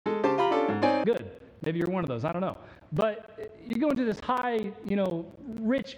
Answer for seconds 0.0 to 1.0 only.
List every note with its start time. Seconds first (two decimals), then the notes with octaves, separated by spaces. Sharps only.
0.06 G#3 A4
0.23 C#3 G4 C5 A5
0.38 F4 G4 A#5 B5
0.51 C#4 D4 F4 G4 A4
0.68 G#2
0.82 C4 D#4 C#5 D5 G#5